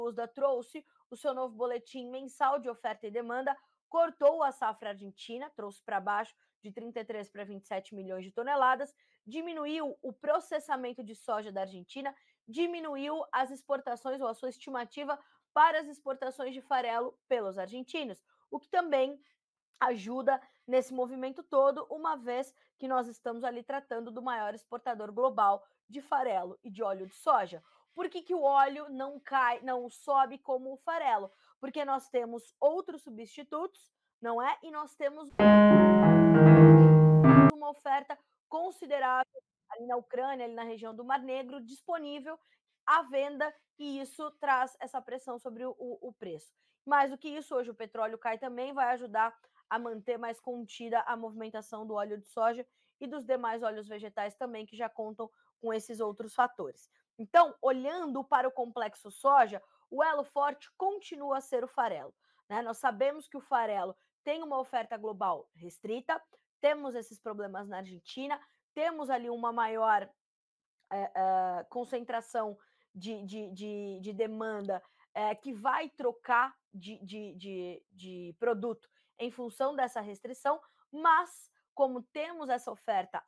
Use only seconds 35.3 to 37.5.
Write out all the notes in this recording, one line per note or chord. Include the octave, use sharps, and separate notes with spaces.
G#3
F#3
E3
D#3
E3
D#3
C3
C#3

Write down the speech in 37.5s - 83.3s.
uma oferta considerável ali na Ucrânia, ali na região do Mar Negro, disponível à venda, e isso traz essa pressão sobre o, o, preço. Mais do que isso, hoje o petróleo cai também, vai ajudar a manter mais contida a movimentação do óleo de soja e dos demais óleos vegetais também, que já contam com esses outros fatores. Então, olhando para o complexo soja, o elo forte continua a ser o farelo. Né? Nós sabemos que o farelo tem uma oferta global restrita, temos esses problemas na Argentina, temos ali uma maior é, é, concentração de, de, de, de demanda é, que vai trocar de, de, de, de produto em função dessa restrição, mas como temos essa oferta